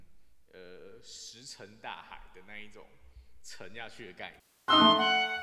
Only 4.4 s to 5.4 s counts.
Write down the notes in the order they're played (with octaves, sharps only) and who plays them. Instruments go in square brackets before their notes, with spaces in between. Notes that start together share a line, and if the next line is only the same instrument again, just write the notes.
[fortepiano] D#4 E6 F#6 [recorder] C6
[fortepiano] A3
[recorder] F#5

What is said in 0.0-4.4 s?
呃石沉大海的那一种沉下去的概念。